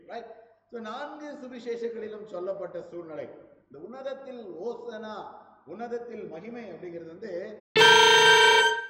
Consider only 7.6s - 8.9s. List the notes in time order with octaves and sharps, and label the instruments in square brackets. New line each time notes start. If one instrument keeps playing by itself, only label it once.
[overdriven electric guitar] A4 A#4 [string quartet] G6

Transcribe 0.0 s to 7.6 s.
ரைட் ஸோ நான்கு சுவிசேஷங்களிலும் சொல்லப்பட்ட சூழ்நிலை. இந்த உன்னதத்தில் ஓசனா உன்னதத்தில் மகிமை அப்படிங்கிறது வந்து